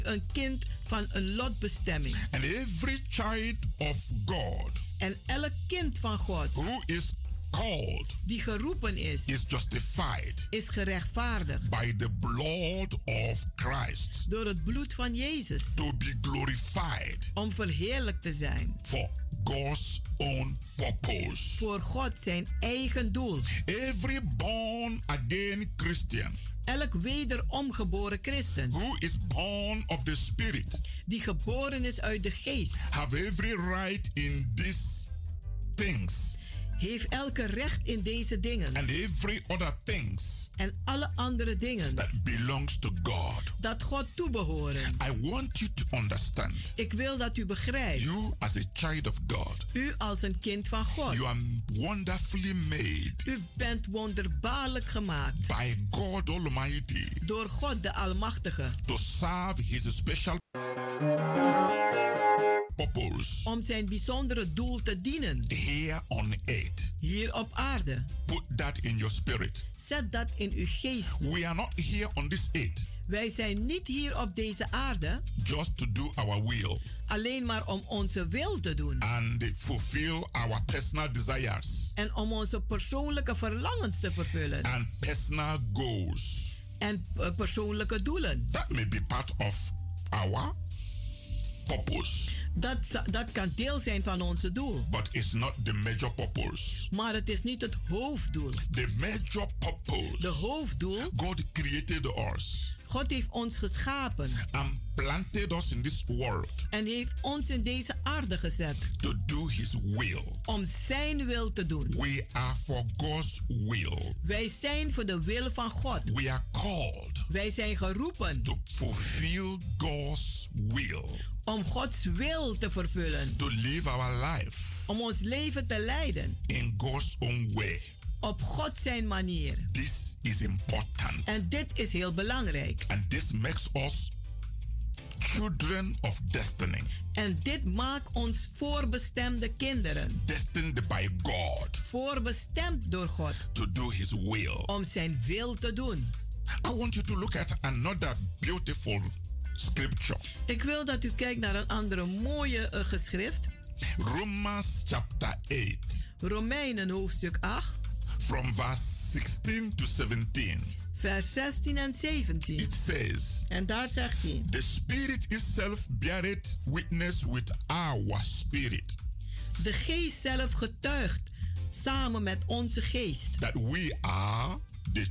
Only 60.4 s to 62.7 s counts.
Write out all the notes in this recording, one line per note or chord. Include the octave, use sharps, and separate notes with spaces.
B2
B2
D3
D#2 D#3
F2 F3
G#3
F#2 F#3
G#2 G#3
A#2 A#3
G#2 G#3
G#2 G#3